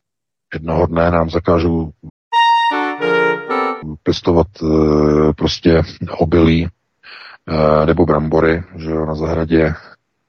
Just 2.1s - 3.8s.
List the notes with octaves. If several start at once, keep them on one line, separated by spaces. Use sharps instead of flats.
A#5
D4 F#4 A4
D3 F3 G#4 A#4
B3 C4 G4 A4 A#4 D5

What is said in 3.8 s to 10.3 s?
pěstovat e, prostě obilí e, nebo brambory, že jo, na zahradě.